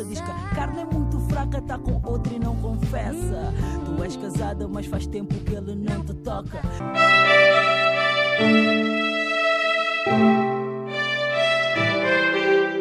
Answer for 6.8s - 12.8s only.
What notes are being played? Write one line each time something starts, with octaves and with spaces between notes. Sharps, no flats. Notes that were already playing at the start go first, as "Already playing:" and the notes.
Already playing: C3 G3 E4
E5
D5
E5
D5
A3 D4 A4 E5
E5
C3 A3 C4 G4
D5
E5
E3 G3 E4 D5
C5
G4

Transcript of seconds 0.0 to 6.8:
Diz que a carne é muito fraca, tá com outra e não confessa. Tu és casada, mas faz tempo que ele não te toca.